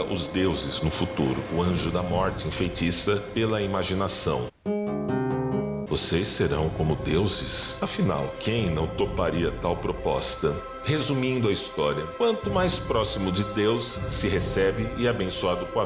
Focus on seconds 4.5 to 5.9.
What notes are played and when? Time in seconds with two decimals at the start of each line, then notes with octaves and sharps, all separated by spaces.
4.66 G#3
4.87 D2
5.08 C3
5.30 D2
5.51 G#3